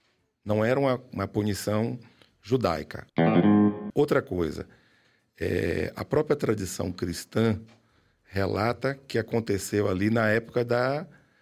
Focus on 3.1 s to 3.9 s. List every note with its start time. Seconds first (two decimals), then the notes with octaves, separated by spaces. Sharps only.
3.18 E2
3.27 A2
3.35 F2
3.43 G#2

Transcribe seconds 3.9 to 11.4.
Outra coisa, é, a própria tradição cristã relata que aconteceu ali na época da,